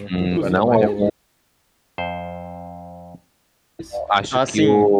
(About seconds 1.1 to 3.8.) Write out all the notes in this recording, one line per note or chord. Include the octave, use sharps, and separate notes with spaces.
F2 C5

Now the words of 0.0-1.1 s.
né? hum, não vai é.